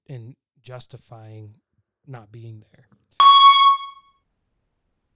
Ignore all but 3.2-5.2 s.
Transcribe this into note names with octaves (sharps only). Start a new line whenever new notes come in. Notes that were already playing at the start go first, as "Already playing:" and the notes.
Already playing: C#6